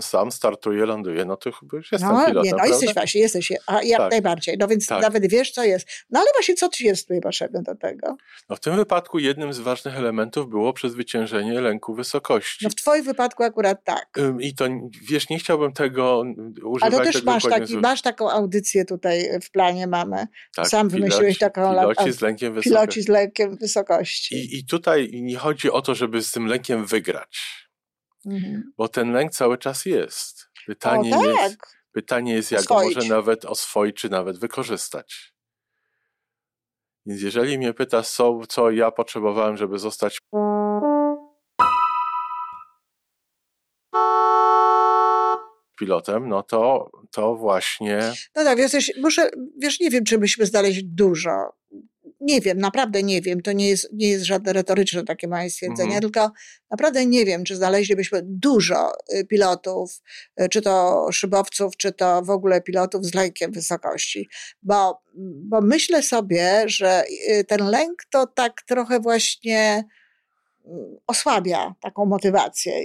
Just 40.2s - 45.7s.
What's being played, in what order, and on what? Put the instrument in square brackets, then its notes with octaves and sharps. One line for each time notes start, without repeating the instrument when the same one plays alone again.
[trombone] G#3
D4
[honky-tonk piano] B5 D#6 E6
[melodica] F#4 A4